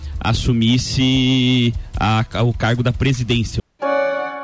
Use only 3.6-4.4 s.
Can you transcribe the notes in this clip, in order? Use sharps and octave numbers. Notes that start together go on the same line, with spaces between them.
C#4 C#5 D5 F#5 G#5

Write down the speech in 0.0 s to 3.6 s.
assumisse a, a, o cargo da presidência.